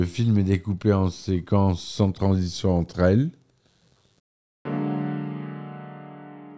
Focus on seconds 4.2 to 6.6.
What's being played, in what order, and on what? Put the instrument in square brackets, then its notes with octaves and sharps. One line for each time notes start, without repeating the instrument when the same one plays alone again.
[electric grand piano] D3 F#3 G#3 A#3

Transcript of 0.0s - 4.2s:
film est découpé en séquences sans transition entre elles.